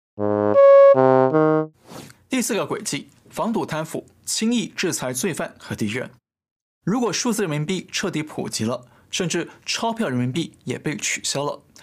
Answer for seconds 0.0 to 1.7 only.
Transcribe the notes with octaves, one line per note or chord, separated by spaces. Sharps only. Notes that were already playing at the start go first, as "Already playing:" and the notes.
G#2
C#5
C3
D#3